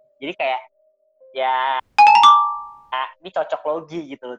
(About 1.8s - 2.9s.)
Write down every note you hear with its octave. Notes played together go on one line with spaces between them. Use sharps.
G#5
A5
A#5
D6